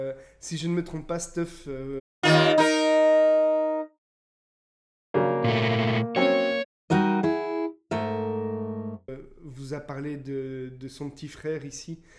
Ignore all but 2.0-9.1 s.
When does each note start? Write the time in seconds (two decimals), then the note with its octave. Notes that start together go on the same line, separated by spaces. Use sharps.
2.23 D#2 D#3 F4
2.58 D#4 A#4
5.14 C#3 F#3 A#3 D4
5.44 A#2 A3
6.16 F#3 C4 C#4 C#5
6.90 G3 D#4 F#4 A#4 D#5
7.23 E4 G#4
7.91 G#2 A3 A#4 E5